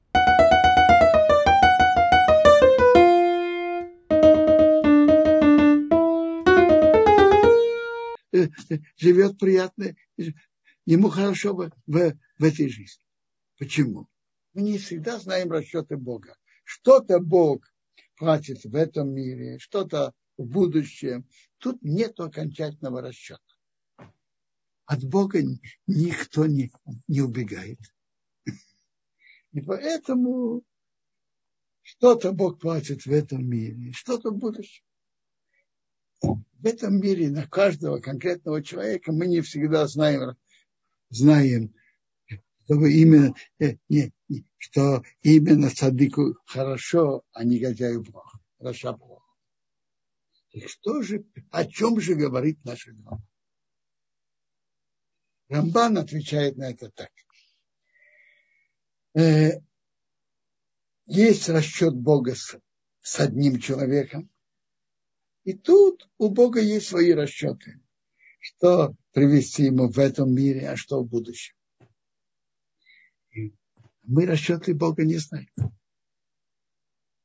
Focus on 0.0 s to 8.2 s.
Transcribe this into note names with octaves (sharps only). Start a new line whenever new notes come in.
F#5
F#5
E5
F#5
F#5
F#5
F5
E5
D#5
D5
G5
F#5
F#5
F5
F#5
D#5
D5
C5
B4
F4
D#4
D#4
D#4
D#4
D#4
D4
D#4
D#4
D4
D4
E4
F#4
F4
D#4
D#4
A4
G#4
G4
G#4
A#4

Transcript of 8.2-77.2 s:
э, живет приятно, ему хорошо в, в, в этой жизни. Почему? Мы не всегда знаем расчеты Бога. Что-то Бог платит в этом мире, что-то в будущем. Тут нет окончательного расчета. От Бога никто не, не убегает. И поэтому что-то Бог платит в этом мире, что-то будущем. В этом мире на каждого конкретного человека мы не всегда знаем, знаем что именно, э, не, не, что именно садыку хорошо, а негодяю плохо. Раша плохо. И что же, о чем же говорит наша глава? Рамбан отвечает на это так. Э, есть расчет Бога с, одним человеком. И тут у Бога есть свои расчеты, что привести ему в этом мире, а что в будущем. Мы расчеты Бога не знаем.